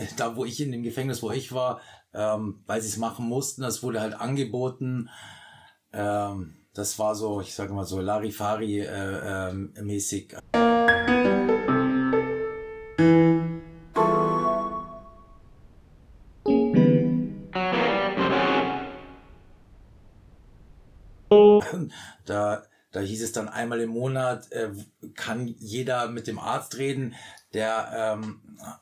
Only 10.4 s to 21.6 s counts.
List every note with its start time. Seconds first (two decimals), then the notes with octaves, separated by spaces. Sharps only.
10.54 A#3
10.88 G#6
11.08 B3
11.25 G3
11.49 A4
11.68 C3
12.13 A4
12.98 E3
13.96 E3 G3 B3 F4 G#4 A4 E5 C#6
16.46 A#3 C#4 G#4
16.73 D3 E3 G3 B3 D#4 B4
17.55 F#3
17.73 E3 F#3 A#3 B3
17.88 G3
18.17 F#2 C3 C5
18.29 C3 D#3 F#3 C#4 F#4 G#4
21.31 G#3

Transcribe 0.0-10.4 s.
da wo ich in dem Gefängnis, wo ich war, ähm, weil sie es machen mussten. Das wurde halt angeboten. Ähm, das war so, ich sage mal so Larifari äh, ähm,